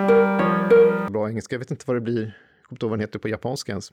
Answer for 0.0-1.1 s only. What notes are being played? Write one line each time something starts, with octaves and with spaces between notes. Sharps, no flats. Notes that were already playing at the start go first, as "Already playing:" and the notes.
Already playing: G3
A#4
F3 C#5
A#4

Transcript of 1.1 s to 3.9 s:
bra engelska. Jag vet inte vad det blir, jag kommer inte ihåg vad den heter på japanska ens.